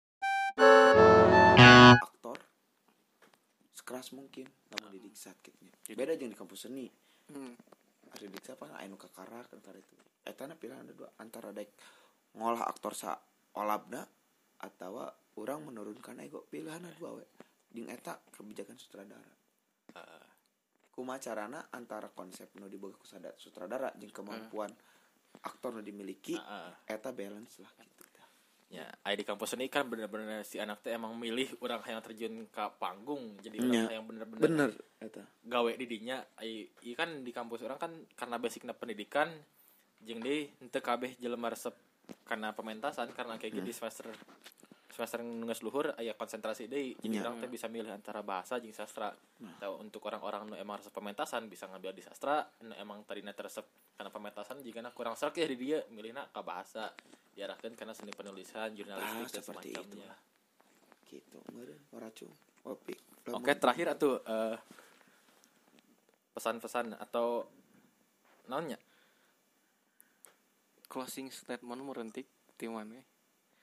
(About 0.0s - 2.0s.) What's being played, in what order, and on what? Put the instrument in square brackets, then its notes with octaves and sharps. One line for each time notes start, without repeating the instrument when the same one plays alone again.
[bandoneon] G5
[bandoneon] C4 F#6 [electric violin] A4 C#5
[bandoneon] F2 A2 F#3 [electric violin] A4
[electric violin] F#4 A5
[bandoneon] D2 B3 F#5 [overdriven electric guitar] B2 [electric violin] G#5 F#6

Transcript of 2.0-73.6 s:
aktor sekeras mungkin namun di diksat gitu Beda jeung di kampus seni. hmm. Ada di diksat apa anu kakara kan itu. Eta pilihan ada dua antara daek ngolah aktor sa olabna atau orang menurunkan ego pilihannya dua we. Jeung eta kebijakan sutradara. Kuma carana antara konsep nu diboga ku sada- sutradara jeung kemampuan aktor nu dimiliki Heeh. eta balance lah gitu. Ya, di kampus ini kan bener-bener si anak teh emang milih orang yang terjun ke panggung, jadi orang yang bener-bener Bener eta. gawe di dinya. Ai ieu kan di kampus orang kan karena basicnya pendidikan, jeung deui henteu kabeh jelema resep karena pementasan karena kayak gini semester semester ngeus luhur aya konsentrasi deui. Jadi Nya. orang teh bisa milih antara bahasa jeung sastra. Tahu untuk orang-orang nu emang resep pementasan bisa ngambil di sastra, nu emang tadinya teresep karena pementasan jika kurang serak ya di dia milihna ke bahasa diarahkan karena seni penulisan jurnalistik Ah, dan seperti itu semacamnya. lah. Gitu waracung. Oke terakhir atuh eh, pesan-pesan atau naonnya closing statement merentik di mana